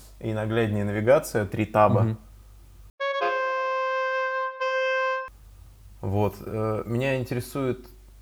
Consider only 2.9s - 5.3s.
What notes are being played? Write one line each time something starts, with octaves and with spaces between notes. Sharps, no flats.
C#5
C#5
F4 G#4 C5
C5